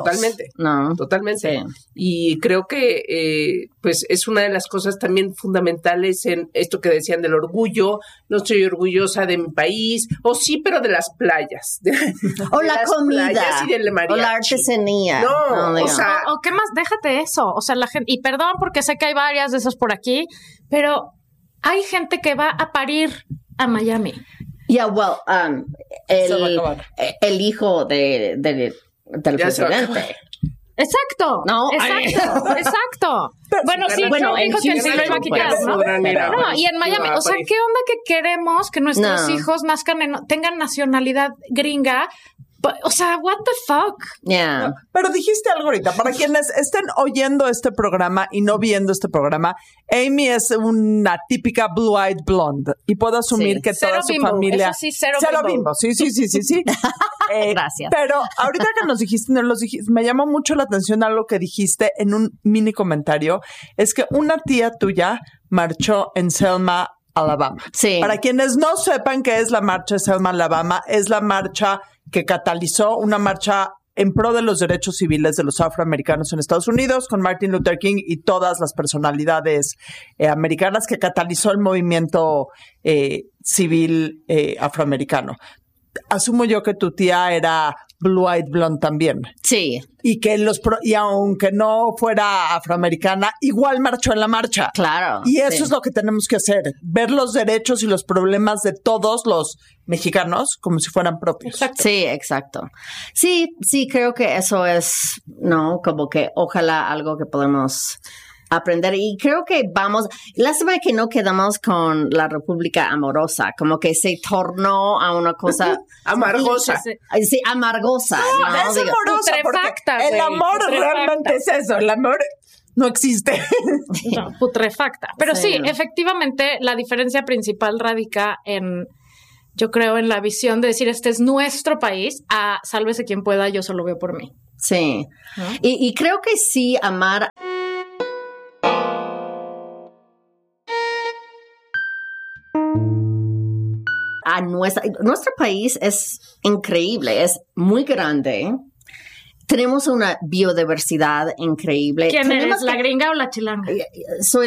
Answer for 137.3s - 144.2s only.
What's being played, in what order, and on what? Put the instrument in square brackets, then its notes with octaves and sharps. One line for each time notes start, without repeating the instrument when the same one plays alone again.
[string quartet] F#4
[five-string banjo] B4
F3 G#3 A#3 B3 B4
[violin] A#4
[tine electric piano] G6
D#4
A2
F#6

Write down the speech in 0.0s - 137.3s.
totalmente. No. Totalmente. Sí. Y creo que eh, pues es una de las cosas también fundamentales en esto que decían del orgullo. No estoy orgullosa de mi país, o sí, pero de las playas. de- O de la las comida. playas y del O la artesanía. No, o digo. sea, O, o qué más, déjate eso. O sea, la gente, y perdón porque sé que hay varias de esas por aquí, pero hay gente que va a parir a Miami. Yeah, well, um, el, acabar. el hijo de, de- del Ya presidente. Exacto. No, exacto, exacto. bueno, sí, bueno, bueno, dijo en que sí lo iba a quitar, tampoco ¿no? No, y en Miami, o sea, ¿qué onda que queremos que nuestros No. hijos nazcan en, tengan nacionalidad gringa? O sea, what the fuck? Yeah. Pero dijiste algo ahorita, para quienes estén oyendo este programa y no viendo este programa, Amy es una típica blue-eyed blonde y puedo asumir Sí. que Cero toda su bimbo, familia... eso sí, cero bimbo. bimbo. Sí, sí, sí, sí, sí. Eh, Gracias. Pero ahorita que nos dijiste, nos los dijiste, me llamó mucho la atención algo que dijiste en un mini comentario, es que una tía tuya marchó en Selma, Alabama. Sí. Para quienes no sepan qué es la marcha de Selma, Alabama, es la marcha que catalizó una marcha en pro de los derechos civiles de los afroamericanos en Estados Unidos, con Martin Luther King y todas las personalidades eh, americanas que catalizó el movimiento eh, civil eh, afroamericano. Asumo yo que tu tía era Blue Eyed Blonde también. Sí, Y que los pro- y aunque no fuera afroamericana, igual marchó en la marcha. claro. Y eso sí. es lo que tenemos que hacer, ver los derechos y los problemas de todos los mexicanos como si fueran propios. Sí, exacto. Sí, sí, creo que eso es, no, como que ojalá algo que podemos aprender y creo que vamos, lástima que no quedamos con la República Amorosa, como que se tornó a una cosa Amargosa. Sí, amargosa. No, ¿no? es Digo, amorosa porque putrefacta, el amor putrefacta. realmente es eso, el amor no existe. No, putrefacta. Pero sí. Sí. efectivamente, la diferencia principal radica en, yo creo, en la visión de decir, este es nuestro país, a sálvese quien pueda, yo solo veo por mí. Sí. Y, y creo que sí, amar